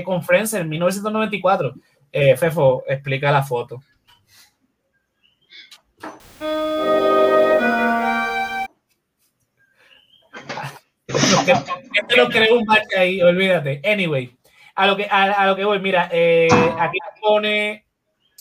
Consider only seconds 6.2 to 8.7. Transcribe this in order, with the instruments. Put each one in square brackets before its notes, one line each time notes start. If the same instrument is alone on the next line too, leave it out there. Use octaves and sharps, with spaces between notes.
[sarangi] D#4
[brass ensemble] G1 C3 D#5
[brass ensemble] A#3 [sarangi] B4
[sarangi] G5